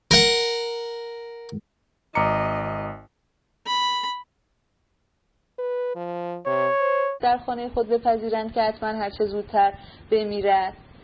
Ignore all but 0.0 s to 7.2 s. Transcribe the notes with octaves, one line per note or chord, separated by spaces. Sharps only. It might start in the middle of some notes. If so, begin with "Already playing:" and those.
A#4 F#5
G#1 D#5 A#5 D6 C#7
B5
B4
F3
C3 C#5
C5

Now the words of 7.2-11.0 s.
در خانه خود بپذیرند که حتما هرچه زودتر بمیرد.